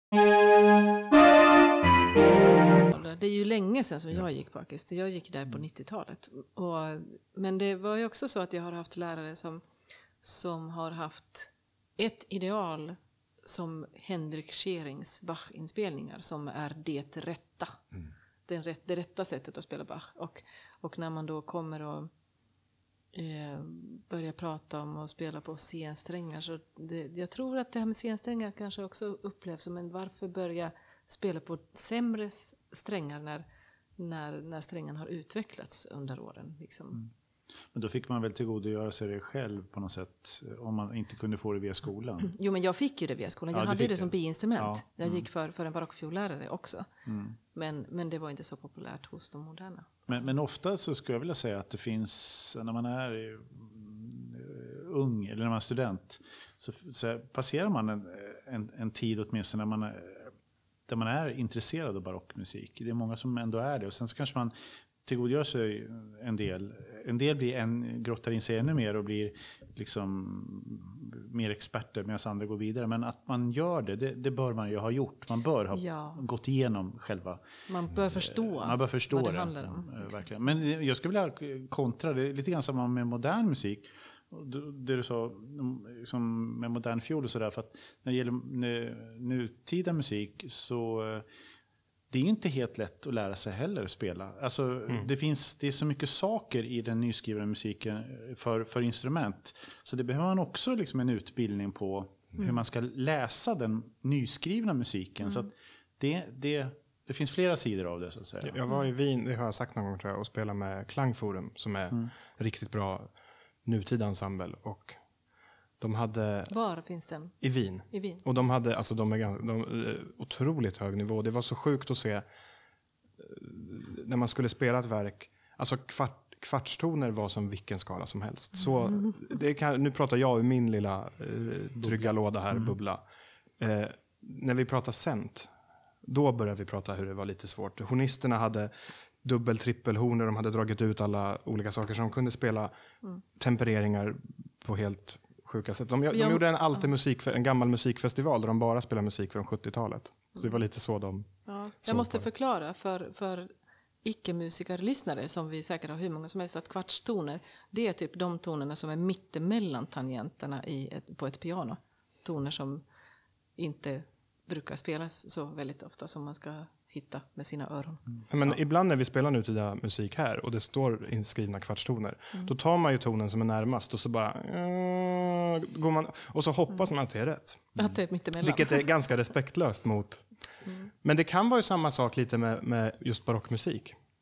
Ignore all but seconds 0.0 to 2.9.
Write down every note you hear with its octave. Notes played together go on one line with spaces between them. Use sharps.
G#3 G#5
D4 F4 D5 D#5 A6 E7
F2 B5 D#7
D#3 F3 G3 A#4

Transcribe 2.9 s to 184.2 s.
annorlunda. Det är ju länge sedan som jag gick på Akis. Jag gick där på 90-talet. Och, men det var ju också så att jag har haft lärare som, som har haft ett ideal som Henrik Scherings Bach-inspelningar som är det rätta. Den rätt, det rätta sättet att spela Bach. Och, och när man då kommer och eh, börjar prata om att spela på C-strängar så det, jag tror att det här med C-strängar kanske också upplevs som en varför börja spela på sämre strängar när, när, när strängen har utvecklats under åren. Liksom. Men då fick man väl tillgodogöra sig det själv på något sätt. Om man inte kunde få det via skolan. Jo, men jag fick ju det via skolan. Jag Ja, hade fick det som det. biinstrument. Ja, Jag gick för, för en barockfiollärare också. Men, men det var inte så populärt hos de moderna. Men, men ofta så skulle jag vilja säga att det finns, när man är eh, ung eller när man är student, så, så passerar man en, en, en tid åtminstone när man, är- där man är intresserad av barockmusik. Det är många som ändå är det. Och sen så kanske man tillgodogör sig en del. En del blir en, grottar in sig ännu mer och blir liksom mer experter medan andra går vidare. Men att man gör det, det, det bör man ju ha gjort. Man bör ha Ja. gått igenom själva Man bör förstå, man bör förstå vad det. det handlar om. Eh, Verkligen. Men jag skulle vilja kontra, det lite grann samma med modern musik. Det du sa mm, liksom med modern fiol och sådär. För att när det gäller nu- nutida musik så eh, det är ju inte helt lätt att lära sig heller att spela. Alltså, det, finns, det är så mycket saker i den nyskrivna musiken för, för instrument. Så det behöver man också liksom en utbildning på hur man ska läsa den nyskrivna musiken. Så att det, det, det finns flera sidor av det så att säga. Jag var i Wien, det har jag sagt någon gång tror jag, och spelade med Klangforum som är riktigt bra nutida ensemble. Och de hade Var finns den? i Wien. I Wien? Och de hade, alltså de är ganska, de, eh, otroligt hög nivå. Det var så sjukt att se eh, när man skulle spela ett verk, alltså kvart, kvartstoner var som vilken skala som helst. Så det kan, nu pratar jag ur min lilla eh, trygga låda här, bubbla. Eh, när vi pratar cent, då började vi prata hur det var lite svårt. Hornisterna hade dubbel trippelhorner, de hade dragit ut alla olika saker så de kunde spela tempereringar på helt sjuka sätt. De, de Ja, gjorde en, alltid musik, en gammal musikfestival där de bara spelade musik från 70-talet. Så det var lite så de... Ja. Jag måste det. förklara för, för icke-musikerlyssnare, som vi säkert har hur många som helst, att kvartstoner, det är typ de tonerna som är mittemellan tangenterna i ett, på ett piano. Toner som inte brukar spelas så väldigt ofta som man ska hitta med sina öron. Men ibland när vi spelar nutida musik här och det står inskrivna kvartstoner, då tar man ju tonen som är närmast och så bara... eh, går man, och så hoppas man att det är rätt. Att det är mittemellan. Vilket är ganska respektlöst mot... Men det kan vara ju samma sak lite med, med just barockmusik.